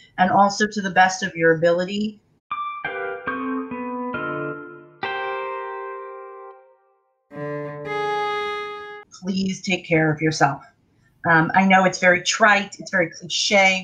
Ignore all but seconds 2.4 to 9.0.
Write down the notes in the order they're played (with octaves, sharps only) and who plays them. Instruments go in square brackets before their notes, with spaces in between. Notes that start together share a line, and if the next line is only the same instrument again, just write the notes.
[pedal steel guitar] D6
G4 A#4 B4 F5 G5
C4 A4 C#6 D#6 G6
B3
D3 F4 A4 D#5 F6
G4 A#4 C5 G5
[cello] D3
G#4